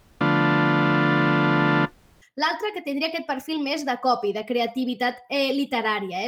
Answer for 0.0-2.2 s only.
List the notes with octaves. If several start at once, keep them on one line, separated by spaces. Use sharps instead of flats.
D3 F3 A3 B3 D4 F4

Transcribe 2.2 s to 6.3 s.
L'altre que tindria aquest perfil més de copy, de creativitat eh, literària, eh?